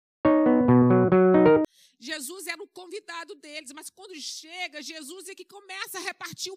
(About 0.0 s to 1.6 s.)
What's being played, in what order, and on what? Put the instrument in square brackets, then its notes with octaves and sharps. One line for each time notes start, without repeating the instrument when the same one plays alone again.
[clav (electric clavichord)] D#4 C#5
B3
B2
F#3
F#3
D#4
A#4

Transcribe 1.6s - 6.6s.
Jesus era o convidado deles, mas quando chega, Jesus é que começa a repartir o